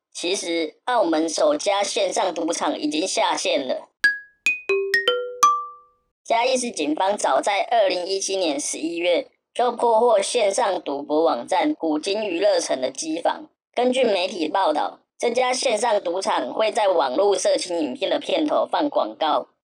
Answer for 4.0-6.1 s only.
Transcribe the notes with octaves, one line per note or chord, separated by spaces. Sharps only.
G#6
D#7
G4
A#6
B4
D6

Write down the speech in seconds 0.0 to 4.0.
其实，澳门首家线上赌场已经下线了。